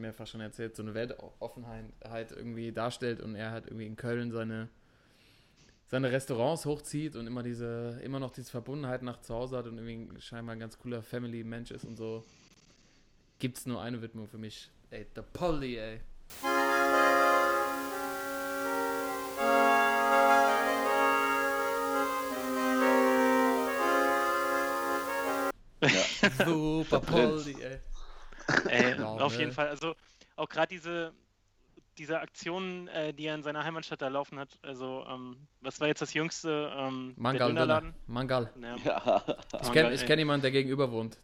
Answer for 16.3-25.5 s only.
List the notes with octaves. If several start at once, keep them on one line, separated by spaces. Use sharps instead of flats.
C#4 F4 G#4 G#5 C6
A#5
F5 G#5
C5 D#5
C5
C#4 G4
A#4
C5
A#3 C#4 G#4 C#5 F5
C#5 F5
F5 G#5
D#5 G5
C5 D#5
C#4 G#4 A#4 C#5
A#4
C5
C4 G4 C5 D#5
C5 D#5
A#4 C#5
A#4
F5
D#5
C#5
C#4 F4 G#4 C5
C5
C5
A#4
C5
A#4 C#5
C#4 G4 C5 D#5